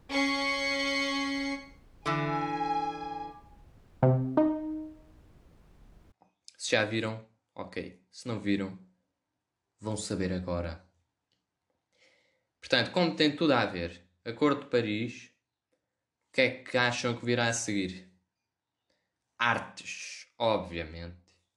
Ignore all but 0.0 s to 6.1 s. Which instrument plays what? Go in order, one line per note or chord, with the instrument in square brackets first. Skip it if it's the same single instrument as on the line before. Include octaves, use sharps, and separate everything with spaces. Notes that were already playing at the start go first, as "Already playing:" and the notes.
[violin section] C#4 C#6 C7
[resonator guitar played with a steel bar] D3 E3 [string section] G#5
[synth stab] C3
D#4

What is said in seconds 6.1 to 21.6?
Se já viram, ok. Se não viram, vão saber agora. Portanto, como tem tudo a ver, Acordo de Paris, o que é que acham que virá a seguir? Artes, obviamente.